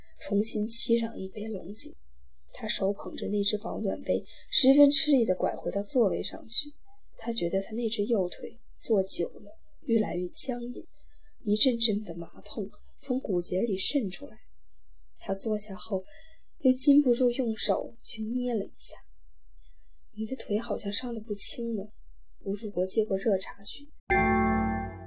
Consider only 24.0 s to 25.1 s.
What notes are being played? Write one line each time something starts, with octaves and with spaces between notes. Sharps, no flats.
G#1 F#2 E3 A3 F#4 G5 A6 C7